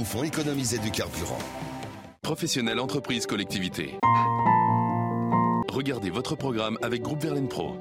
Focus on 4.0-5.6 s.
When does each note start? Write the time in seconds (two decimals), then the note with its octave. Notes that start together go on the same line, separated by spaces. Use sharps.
4.03 A#2 A#5 C6
4.25 A#3
4.39 A#5
4.45 F3 A5 B5
4.68 A#2
4.89 A#2
5.10 A#3
5.32 F3 A#5 C6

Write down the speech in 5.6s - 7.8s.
Regardez votre programme avec Groupe Verlaine Pro.